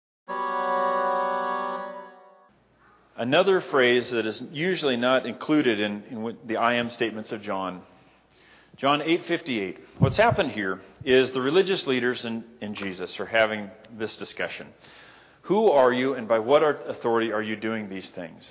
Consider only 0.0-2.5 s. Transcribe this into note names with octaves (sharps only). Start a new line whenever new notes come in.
F#3 G3 B3 C#5